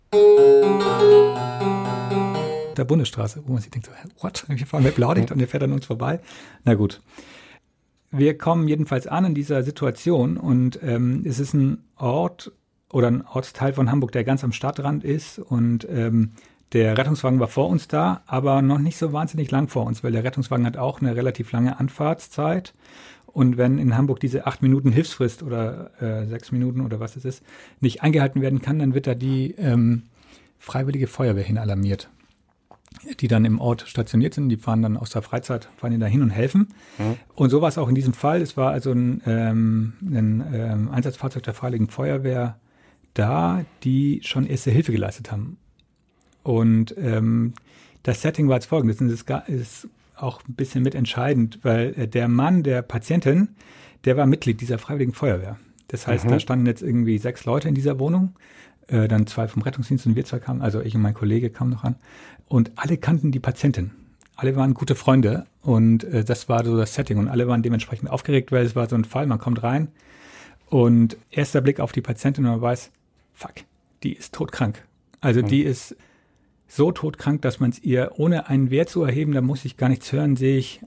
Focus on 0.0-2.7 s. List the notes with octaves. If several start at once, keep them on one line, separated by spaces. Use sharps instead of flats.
G#3
C#3
G3
G4 A#4
B2
G#4
B3
B2
G3
B2
G3
D#3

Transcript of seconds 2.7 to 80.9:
der Bundesstraße, wo man sich denkt, so, what? Wir fahren mit Blaulicht und der fährt an uns vorbei. Na gut. Wir kommen jedenfalls an in dieser Situation und ähm, es ist ein Ort oder ein Ortsteil von Hamburg, der ganz am Stadtrand ist und ähm, der Rettungswagen war vor uns da, aber noch nicht so wahnsinnig lang vor uns, weil der Rettungswagen hat auch eine relativ lange Anfahrtszeit. Und wenn in Hamburg diese acht Minuten Hilfsfrist oder äh, sechs Minuten oder was es ist, nicht eingehalten werden kann, dann wird da die ähm, Freiwillige Feuerwehr hin alarmiert, die dann im Ort stationiert sind. Die fahren dann aus der Freizeit, fahren die da hin und helfen. Mhm. Und so war es auch in diesem Fall. Es war also ein, ähm, ein ähm, Einsatzfahrzeug der Freiwilligen Feuerwehr da, die schon erste Hilfe geleistet haben. Und ähm, das Setting war als folgendes. Es ist auch ein bisschen mitentscheidend, weil äh, der Mann der Patientin, der war Mitglied dieser Freiwilligen Feuerwehr. Das heißt, mhm. da standen jetzt irgendwie sechs Leute in dieser Wohnung, äh, dann zwei vom Rettungsdienst und wir zwei kamen, also ich und mein Kollege kamen noch an. Und alle kannten die Patientin. Alle waren gute Freunde und äh, das war so das Setting und alle waren dementsprechend aufgeregt, weil es war so ein Fall, man kommt rein und erster Blick auf die Patientin und man weiß, fuck, die ist todkrank. Also mhm. die ist so todkrank, dass man es ihr ohne einen Wert zu erheben, da muss ich gar nichts hören, sehe ich,